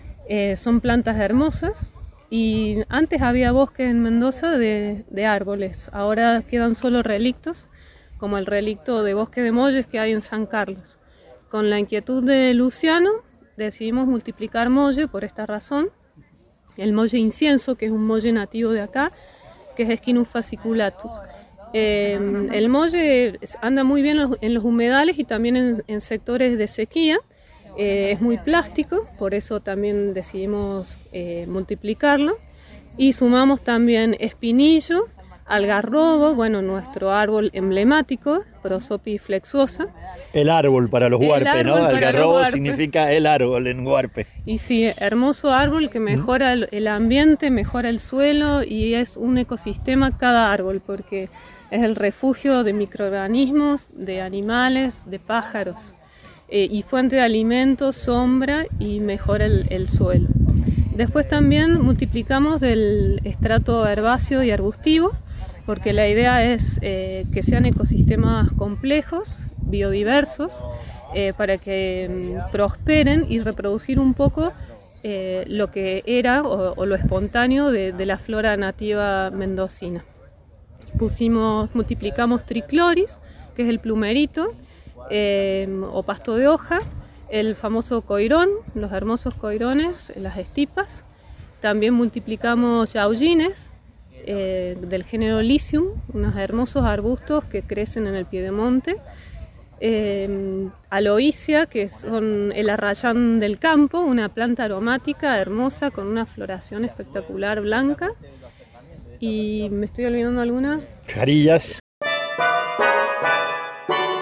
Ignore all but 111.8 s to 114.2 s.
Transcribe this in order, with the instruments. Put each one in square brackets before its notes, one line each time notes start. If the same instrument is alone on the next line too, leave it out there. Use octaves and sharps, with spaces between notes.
[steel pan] D5 E5
B4 D#5 F5 D6
G#4 B4 C#5 D#5 G#5 A#5
B4 D5 E5 G#5 D6
F#4 A4 D5 B5 C6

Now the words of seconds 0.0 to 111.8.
eh, son plantas hermosas y antes había bosque en Mendoza de, árboles, ahora quedan solo relictos, como el relicto de bosque de molles que hay en San Carlos. Con la inquietud de Luciano, decidimos multiplicar molle por esta razón. El molle incienso, que es un molle nativo de acá, que es Esquinus fasciculatus. Em, el molle anda muy bien en los humedales y también en, sectores de sequía. Eh, es muy plástico, por eso también decidimos eh, multiplicarlo. Y sumamos también espinillo, algarrobo, bueno, nuestro árbol emblemático, Prosopis flexuosa. El árbol para los huarpes, ¿no? Algarrobo significa el árbol en huarpe. Y sí, hermoso árbol que mejora el ambiente, mejora el suelo y es un ecosistema cada árbol porque es el refugio de microorganismos, de animales, de pájaros eh, y fuente de alimentos, sombra y mejora el suelo. Después también multiplicamos del estrato herbáceo y arbustivo porque la idea es eh, que sean ecosistemas complejos, biodiversos, eh, para que mm, prosperen y reproducir un poco lo que era o, lo espontáneo de, la flora nativa mendocina. Pusimos, multiplicamos tricloris, que es el plumerito, o pasto de hoja, el famoso coirón, los hermosos coirones, las estipas. También multiplicamos yaullines, eh, del género Lycium, unos hermosos arbustos que crecen en el piedemonte. Eh, aloisia, que son el arrayán del campo, una planta aromática hermosa con una floración espectacular blanca. Y me estoy olvidando alguna. Jarillas.